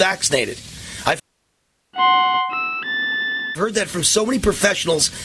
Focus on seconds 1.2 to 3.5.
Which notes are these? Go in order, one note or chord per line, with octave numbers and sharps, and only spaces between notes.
F#5 C6
E6
A6